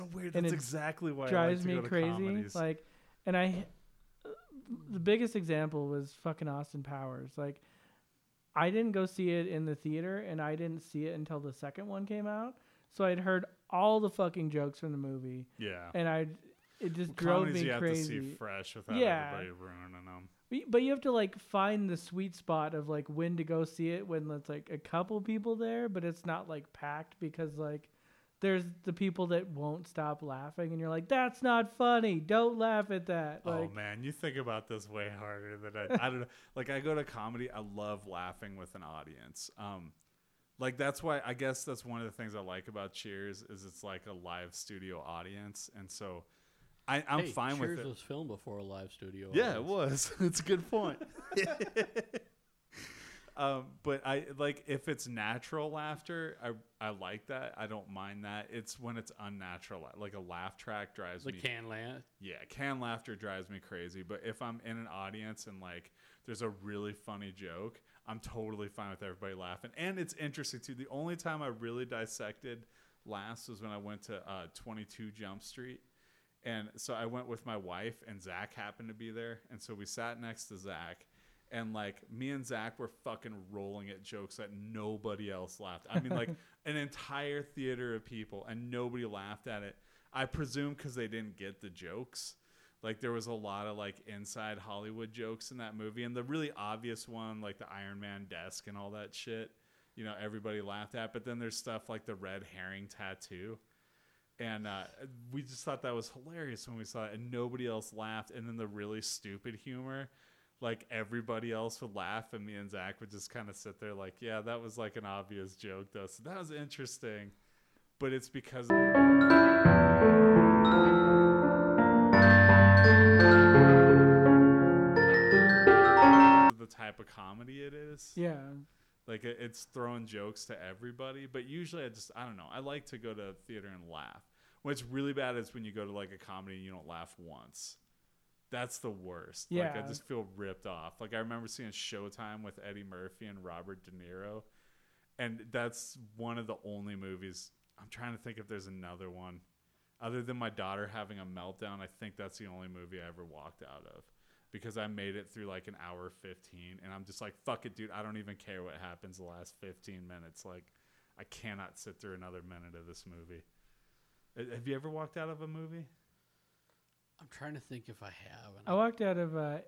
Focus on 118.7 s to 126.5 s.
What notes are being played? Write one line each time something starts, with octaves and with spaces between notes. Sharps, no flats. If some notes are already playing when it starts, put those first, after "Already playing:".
Already playing: G3 E4 A6
C#4
F6
E4 G6
E2
A3
E3
E6
F3 F6
F3
D4
A#3
G2 A6
G6
A6
G2
G6
A3 A6
F3 G6
F6
C#3
C#3
C#4
F3
A#4 A6
A#6
G3 A6
G6
G4 F6
E6
A#5
C#4 A5
C#6
A#5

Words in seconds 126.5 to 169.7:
of the type of comedy it is. yeah. Like it's throwing jokes to everybody, but usually I just I don't know. I like to go to theater and laugh. What's really bad is when you go to like a comedy and you don't laugh once. That's the worst. Like I just feel ripped off. Like I remember seeing Showtime with Eddie Murphy and Robert De Niro, and that's one of the only movies. I'm trying to think if there's another one, other than my daughter having a meltdown. I think that's the only movie I ever walked out of because I made it through like an hour 15 and I'm just like fuck it dude I don't even care what happens the last 15 minutes like I cannot sit through another minute of this movie. Uh, Have you ever walked out of a movie? I'm trying to think if I have. I walked out of uh,